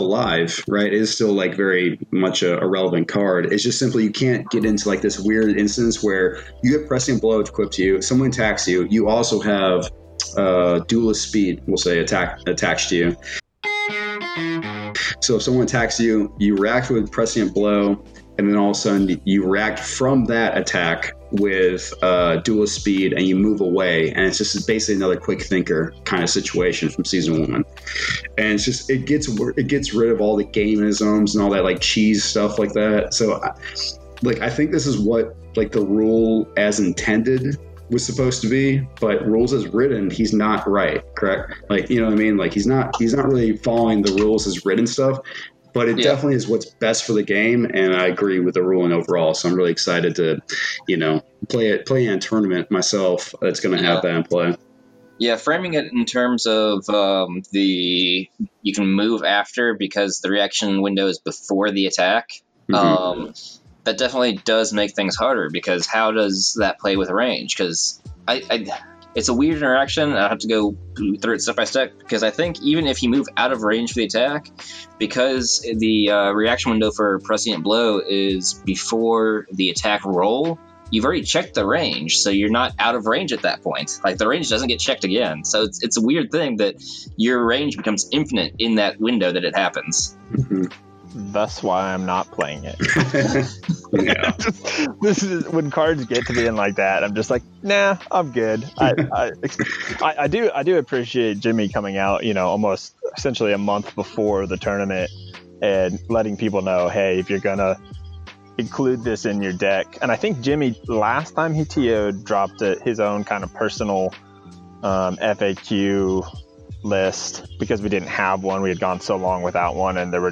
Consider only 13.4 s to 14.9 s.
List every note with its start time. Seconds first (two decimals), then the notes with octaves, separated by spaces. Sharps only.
13.65 G#4
13.89 G#3
14.22 F4
14.37 E3
14.63 G#2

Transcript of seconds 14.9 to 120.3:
So if someone attacks you, you react with prescient blow, and then all of a sudden you react from that attack with uh, duelist speed, and you move away, and it's just basically another quick thinker kind of situation from season one. And it's just it gets it gets rid of all the gameisms and all that like cheese stuff like that. So, I, like I think this is what like the rule as intended was supposed to be, but rules as written, he's not right, correct? Like, you know what I mean? Like he's not he's not really following the rules as written stuff, but it Yeah. definitely is what's best for the game, and I agree with the ruling overall. So I'm really excited to, you know, play it play in a tournament myself that's gonna have that in play. Yeah, framing it in terms of um, the you can move after because the reaction window is before the attack. Mhm. Um, that definitely does make things harder because how does that play with range? Because I, I, it's a weird interaction. I have to go through it step by step because I think even if you move out of range for the attack, because the uh, reaction window for prescient blow is before the attack roll, you've already checked the range, so you're not out of range at that point. Like the range doesn't get checked again, so it's it's a weird thing that your range becomes infinite in that window that it happens. Mhm. That's why I'm not playing it. yeah. this is when cards get to being like that. I'm just like, nah, I'm good. I, I, I, I do, I do appreciate Jimmy coming out. You know, almost essentially a month before the tournament and letting people know, hey, if you're gonna include this in your deck. And I think Jimmy last time he TO'd dropped it, his own kind of personal um, FAQ list because we didn't have one. We had gone so long without one, and there were